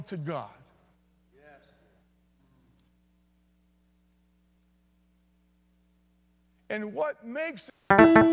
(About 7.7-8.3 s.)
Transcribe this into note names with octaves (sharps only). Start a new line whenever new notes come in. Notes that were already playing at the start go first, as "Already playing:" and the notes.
G3
A3 E4
A3